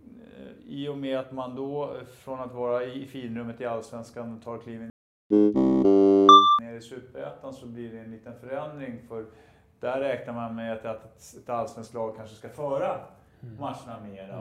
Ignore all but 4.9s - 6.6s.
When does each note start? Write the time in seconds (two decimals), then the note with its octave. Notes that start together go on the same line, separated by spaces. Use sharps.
5.31 G#2
5.55 C2
5.84 G2
6.29 D6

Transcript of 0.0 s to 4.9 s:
i och med att man då från att vara i finrummet i Allsvenskan tar klivet